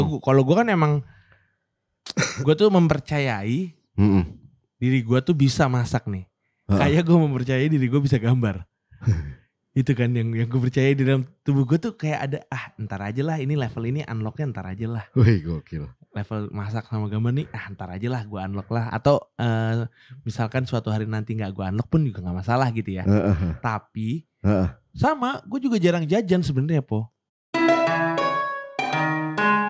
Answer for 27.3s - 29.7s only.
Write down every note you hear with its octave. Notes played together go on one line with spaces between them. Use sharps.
E4
E5
E3
C#5
G5
D#3
G#3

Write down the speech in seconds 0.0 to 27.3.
Oh, gua- Kalau gua kan emang gua tuh mempercayai Mm-mm. diri gua tuh bisa masak nih. Heeh. Kayak gue mempercayai diri gue bisa gambar. itu kan yang yang gue percaya di dalam tubuh gue tuh kayak ada ah ntar aja lah ini level ini unlocknya ntar aja lah Wih gokil. level masak sama gambar nih ah ntar aja lah gue unlock lah atau eh, misalkan suatu hari nanti nggak gue unlock pun juga nggak masalah gitu ya Heeh, tapi heeh. sama gue juga jarang jajan sebenarnya po